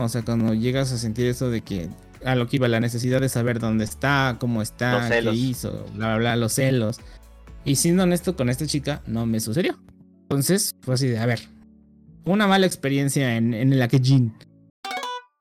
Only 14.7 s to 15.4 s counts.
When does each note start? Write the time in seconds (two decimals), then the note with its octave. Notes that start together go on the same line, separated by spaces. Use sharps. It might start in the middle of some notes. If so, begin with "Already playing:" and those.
14.85 G4
14.91 F#5
14.97 C#5
15.03 B4